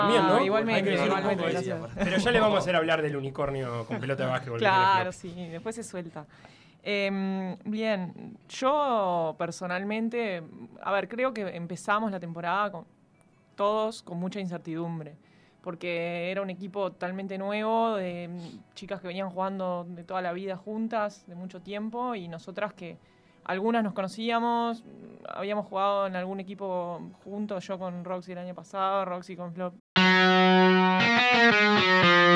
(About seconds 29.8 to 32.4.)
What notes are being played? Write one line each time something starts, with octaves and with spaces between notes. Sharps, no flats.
F#3
A#3
B3
A#3
G#3
F#3
F3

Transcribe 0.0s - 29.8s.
también, ¿no? igualmente, Hay que decirlo un igualmente, poco, gracias. Pero ya le vamos a hacer hablar del unicornio con pelota de básquetbol. que Claro, sí, después se suelta. Em, bien, yo personalmente, a ver, creo que empezamos la temporada con todos con mucha incertidumbre, porque era un equipo totalmente nuevo, de chicas que venían jugando de toda la vida juntas, de mucho tiempo, y nosotras que algunas nos conocíamos, habíamos jugado en algún equipo juntos, yo con Roxy el año pasado, Roxy con Flop